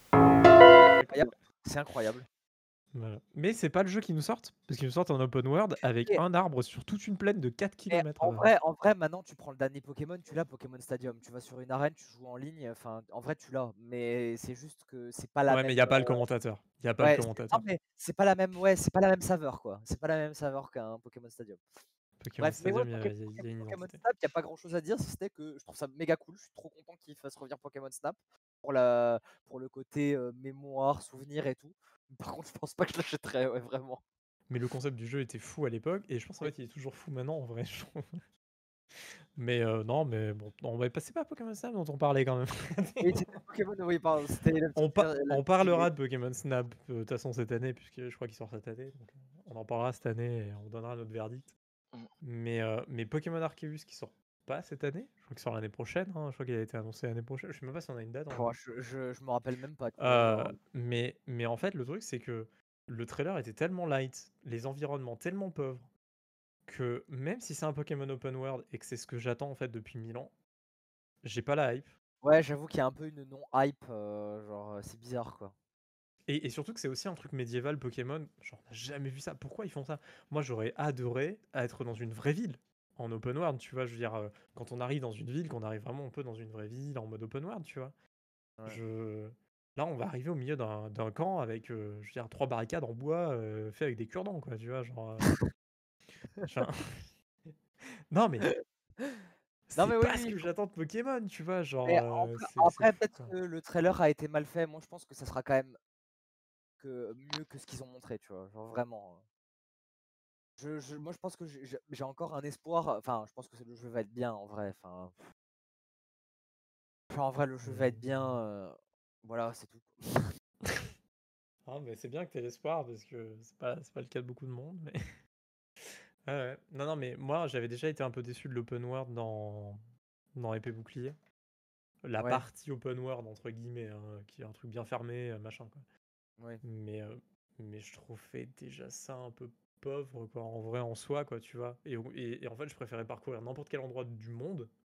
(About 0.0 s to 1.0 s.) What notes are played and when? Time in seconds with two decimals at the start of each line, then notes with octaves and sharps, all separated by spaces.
0.13 A1
0.44 F4 E5
0.60 B4 F5 B5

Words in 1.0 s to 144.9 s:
incroyable. C'est incroyable. Voilà. Mais c'est pas le jeu qui nous sortent. Parce qu'ils nous sortent en open world avec Et- un arbre sur toute une plaine de 4 Mais km. en vrai, en vrai, maintenant, tu prends le dernier Pokémon, tu l'as Pokémon Stadium. Tu vas sur une arène, tu joues en ligne. Enfin, en vrai, tu l'as. Mais c'est juste que c'est pas la ouais, même. mais il n'y a pas le euh, commentateur. Il n'y a pas ouais, le commentateur. non, mais c'est pas la même. Ouais, c'est pas la même saveur, quoi. C'est pas la même saveur qu'un Pokémon Stadium. Pokémon Bref, ouais, Stadium, il y a- y, y pas grand chose à dire, si c'était que je trouve ça méga cool. Je suis trop content qu'il fasse revenir Pokémon Snap pour, la... pour le côté euh, mémoire, souvenir et tout. Par contre, je pense pas que je l'achèterais, ouais, vraiment. Mais le concept du jeu était fou à l'époque, et je pense en fait il est toujours fou maintenant en vrai. je trouve. mais euh, non, mais bon, on va passer pas à Pokémon Snap dont on parlait quand même. Pokémon, oui, pardon, on, par- la on parlera de Pokémon Snap euh, de toute façon cette année, puisque je crois qu'il sort cette année. donc, euh, on en parlera cette année et on donnera notre verdict. Mm. Mais, euh, mais Pokémon Arceus qui sort pas cette année, je crois qu'il sort l'année prochaine. hein, Je crois qu'il a été annoncé l'année prochaine. Je sais même pas si on a une date. vrai. je, je, je me rappelle même pas. Euh, mais, mais en fait, le truc, c'est que le trailer était tellement light, les environnements tellement pauvres, que même si c'est un Pokémon open world et que c'est ce que j'attends en fait depuis mille ans, j'ai pas la hype. Ouais, j'avoue qu'il y a un peu une non-hype. euh, genre, euh, c'est bizarre quoi. Et, et surtout que c'est aussi un truc médiéval Pokémon. Genre, on n'a jamais vu ça. Pourquoi ils font ça? Moi, j'aurais adoré être dans une vraie ville en open world. Tu vois, je veux dire, euh, quand on arrive dans une ville, qu'on arrive vraiment un peu dans une vraie ville en mode open world, tu vois. Ouais. Je... Là, on va arriver au milieu d'un d'un camp avec, euh, je veux dire, trois barricades en bois euh, fait avec des cure-dents, quoi. Tu vois, genre. euh, non, mais. C'est mais oui, pas oui, ce que j'attends de Pokémon, tu vois. Genre. Après, peut-être que le trailer a été mal fait. Moi, je pense que ça sera quand même que mieux que ce qu'ils ont montré, tu vois. Genre vraiment. Je, je- moi, je pense que j'ai encore un espoir. Enfin, je pense que le jeu va être bien en vrai. Enfin, en vrai, le jeu va être bien. euh, Voilà, c'est tout. Ah, mais c'est bien que tu aies l'espoir parce que c'est pas, pas le cas de beaucoup de monde. Mais... Ouais, ouais. Non, non, mais moi j'avais déjà été un peu déçu de l'open world dans, dans Épée Bouclier. La Ouais. partie open world, entre guillemets, hein, qui est un truc bien fermé, euh, machin. Quoi. Ouais. Mais, euh, mais je trouvais déjà ça un peu pauvre, quoi, en vrai, en soi, quoi, tu vois. Et, et, et en fait, je préférais parcourir n'importe quel endroit du monde